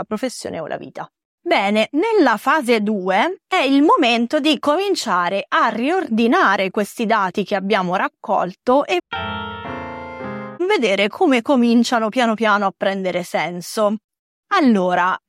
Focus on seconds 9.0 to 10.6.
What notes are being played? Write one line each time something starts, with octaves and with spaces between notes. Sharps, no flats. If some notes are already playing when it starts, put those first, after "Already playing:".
F2 G#2 A4 A#4 E5 G5
E2 C#3 C5
C3 G#3